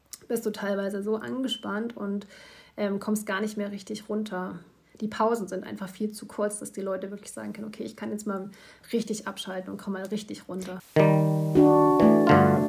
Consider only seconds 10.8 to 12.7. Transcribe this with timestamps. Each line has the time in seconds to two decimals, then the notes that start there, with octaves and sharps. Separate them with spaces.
10.96 D#3 G3
11.55 D4 F#4
12.00 E3 A3 D5
12.27 G2 D3 F4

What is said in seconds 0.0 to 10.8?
bist du teilweise so angespannt und ähm, kommst gar nicht mehr richtig runter die Pausen sind einfach viel zu kurz, dass die Leute wirklich sagen können, okay, ich kann jetzt mal richtig abschalten und komme mal richtig runter.